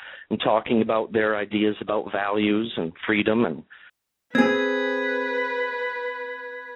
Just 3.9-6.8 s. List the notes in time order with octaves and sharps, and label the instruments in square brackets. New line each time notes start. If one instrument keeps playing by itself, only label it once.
[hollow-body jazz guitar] C4 G#4 [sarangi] B4 [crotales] G#6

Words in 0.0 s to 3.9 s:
and talking about their ideas about values and freedom and